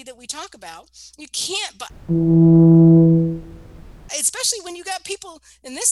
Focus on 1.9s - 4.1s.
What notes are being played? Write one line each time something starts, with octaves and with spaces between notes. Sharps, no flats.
E3